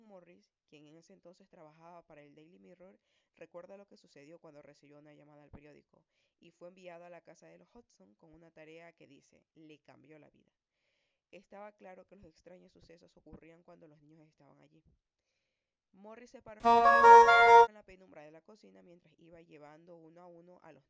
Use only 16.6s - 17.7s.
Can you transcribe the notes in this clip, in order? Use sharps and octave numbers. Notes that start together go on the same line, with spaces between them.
A#3
C#5
A#4
F5
A#4